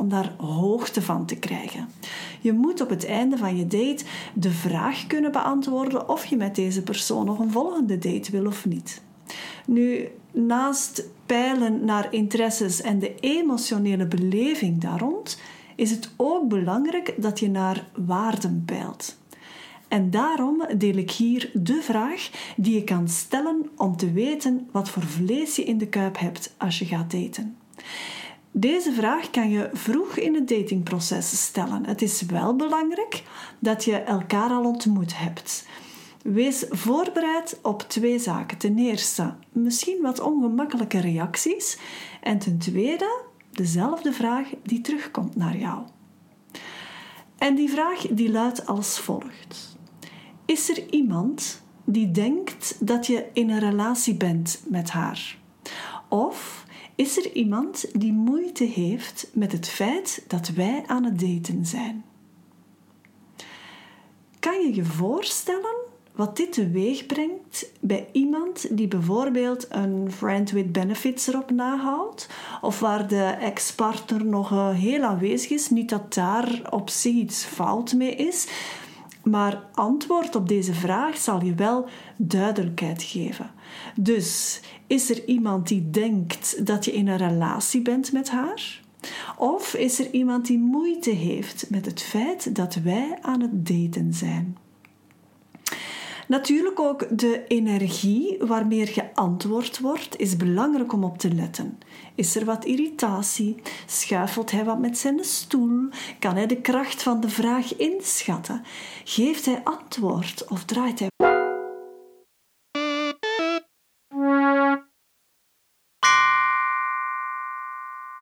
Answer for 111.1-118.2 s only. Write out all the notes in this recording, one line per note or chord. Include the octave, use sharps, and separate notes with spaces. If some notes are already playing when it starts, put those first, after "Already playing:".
F#4 G#4 B4 F5
D4
A4
E4
C#4
C6 D6 F#6 A#6 C7 D7